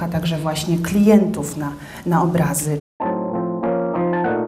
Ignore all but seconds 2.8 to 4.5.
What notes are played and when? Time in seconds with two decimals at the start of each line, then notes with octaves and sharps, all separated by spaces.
3.00 A2 F#3 C4 D#4 A5
3.31 A2 F3 C4
3.62 F3 A#3 C#4
3.94 F3 C4 D#4
4.13 A5
4.24 A#2 A3 D#4 F#5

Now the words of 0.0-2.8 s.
a także właśnie klientów na, na obrazy